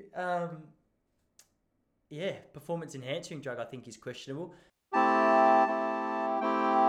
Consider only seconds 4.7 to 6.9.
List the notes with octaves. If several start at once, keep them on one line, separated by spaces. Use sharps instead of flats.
A3 C4 E4 G4 A5
A3 C4 E4 G4
A3 C4 E4 G4 G5